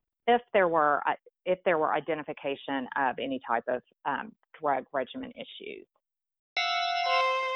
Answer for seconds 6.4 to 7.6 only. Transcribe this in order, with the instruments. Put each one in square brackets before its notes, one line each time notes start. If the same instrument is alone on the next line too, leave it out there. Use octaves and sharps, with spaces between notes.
[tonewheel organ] F5 F#5 E6
[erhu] C5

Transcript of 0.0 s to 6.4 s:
if there were uh, if there were identification of any type of um, drug regimen issues.